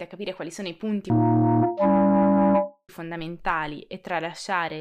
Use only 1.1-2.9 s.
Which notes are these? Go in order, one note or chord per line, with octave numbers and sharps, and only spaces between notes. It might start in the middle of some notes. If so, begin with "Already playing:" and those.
Already playing: A#2 A#3 D#4
G3 C#4 E4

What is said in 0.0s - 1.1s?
a capire quali sono i punti